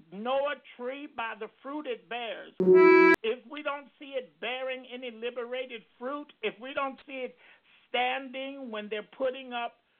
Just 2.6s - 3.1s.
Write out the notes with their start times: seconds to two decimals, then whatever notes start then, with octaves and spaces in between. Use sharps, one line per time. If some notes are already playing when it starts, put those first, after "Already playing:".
Already playing: F#3
2.72 E4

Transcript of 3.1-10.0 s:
If we don't see it bearing any liberated fruit, if we don't see it standing when they're putting up